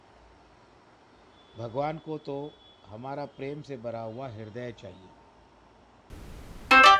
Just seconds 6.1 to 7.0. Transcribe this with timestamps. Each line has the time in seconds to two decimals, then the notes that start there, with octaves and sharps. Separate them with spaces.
6.71 C4 F#4 C5 E6
6.84 G4 D5